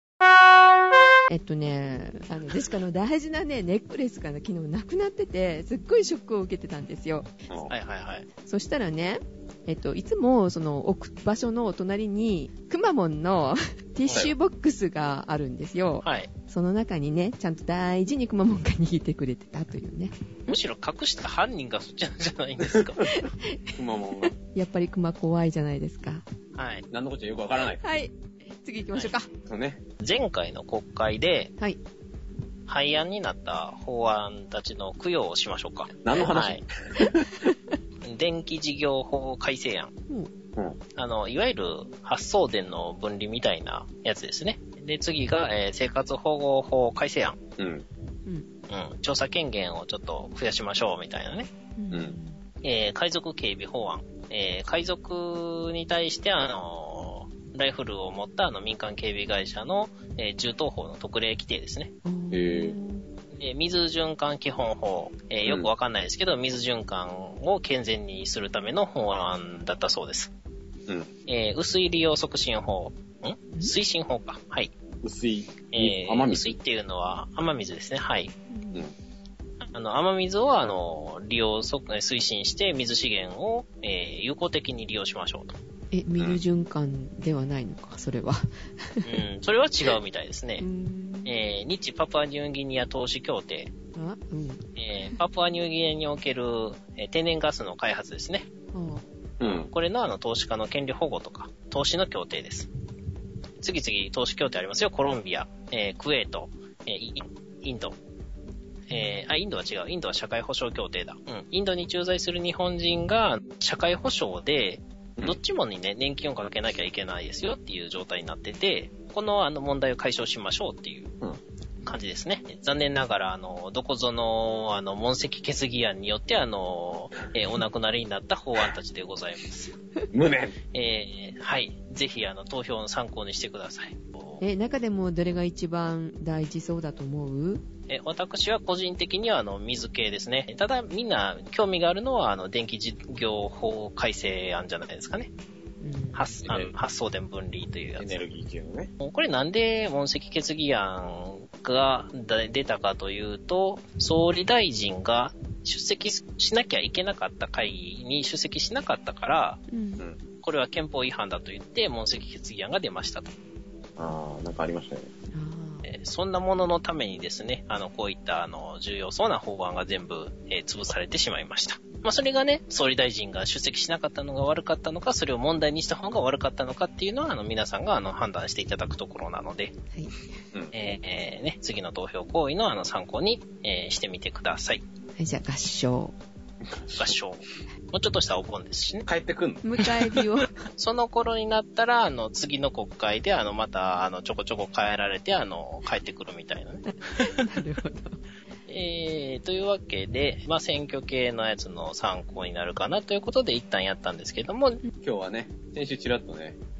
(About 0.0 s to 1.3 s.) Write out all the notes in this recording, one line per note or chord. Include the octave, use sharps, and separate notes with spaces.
F#4
C5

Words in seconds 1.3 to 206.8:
えっとね、あの、ジェシカの大事なね、ネックレスがね昨日なくなってて、すっごいショックを受けてたんですよ。ははいはいはい。そしたらね、えっと、いつも、その、置く場所の隣に、くまモンのティッシュボックスがあるんですよ。はい。その中にね、ちゃんと大事にくまモンが握ってくれてたというね。むしろ隠した犯人がそっちなんじゃないんですか？くまモンが。やっぱりクマ怖いじゃないですか。はい。何のこっちゃよくわからない。はい。次行きましょうか。そうね。前回の国会ではい。廃案になった法案たちの供養をしましょうか。何の話、はい。電気事業法改正案。うん。うん。あの、いわゆる発送電の分離みたいなやつですね。で、次が、えー生活保護法改正案。うん。うん。うん。調査権限をちょっと増やしましょうみたいなね。うん。うんえー海賊警備法案。えー海賊に対して、あのーライフルを持ったあの民間警備会社の、えー銃刀法の特例規定ですね。うんへで水循環基本法、えーよくわかんないですけど、水循環を健全にするための法案だったそうです。うん。えー薄い利用促進法、ん？推進法か。はい。薄い、えー雨水。薄いっていうのは雨水ですね。はい。うん。あの、雨水を、あの、利用促推進して水資源を、えー有効的に利用しましょうと。え、水循環ではないのか、それは。うん、それは違うみたいですね う。んえー日パプアニューギニア投資協定、あうん。えーパプアニューギニアにおける、えー天然ガスの開発ですね。はうん。これのあの投資家の権利保護とか、投資の協定です。次々投資協定ありますよ。コロンビア、えークウェート、えーイインド。えーあ、インドは違う。インドは社会保障協定だ。うん。インドに駐在する日本人が社会保障で、どっちもにね、年金をかけなきゃいけないですよっていう状態になってて、このあの問題を解消しましょうっていううん感じですね。残念ながら、あの、どこぞの、あの、問責決議案によって、あの、えー お亡くなりになった法案たちでございます。無念。えーはい。ぜひ、あの、投票の参考にしてください。え、中でもどれが一番大事そうだと思う？え私は個人的には、あの、水系ですね。ただ、みんな興味があるのは、あの、電気事業法改正案じゃないですかね。うん。発発送電分離というやつ。エネルギー系のね。これなんで問責決議案が出たかというと、総理大臣が出席しなきゃいけなかった会議に出席しなかったから、うんう。ん。これは憲法違反だと言って問責決議案が出ましたと。あー、なんかありましたよね。あえーそんなもののためにですね、あの、こういった、あの、重要そうな法案が全部、えー潰されてしまいました。まあ、それがね、総理大臣が出席しなかったのが悪かったのか、それを問題にした方が悪かったのかっていうのは、あの、皆さんが、あの、判断していただくところなので、ーはい。うん。えーえーね、次の投票行為の、あの、参考に、えーしてみてください。はい、じゃあ合唱。合唱。もうちょっとしたお盆ですしね。帰ってくんの？迎え火を。その頃になったら、あの、次の国会で、あの、また、あの、ちょこちょこ変えられて、あの、帰ってくるみたいなね。なるほど。えー、というわけで、まあ、選挙系のやつの参考になるかなということで一旦やったんですけども、今日はね、先週ちらっとね、